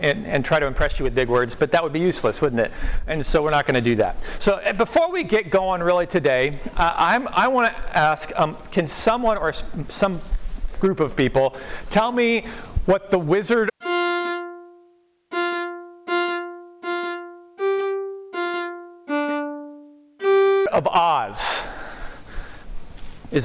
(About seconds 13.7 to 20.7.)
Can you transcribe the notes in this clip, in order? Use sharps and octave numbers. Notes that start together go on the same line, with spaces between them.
F4
F4
F4
F4
G4
F4
D4
G4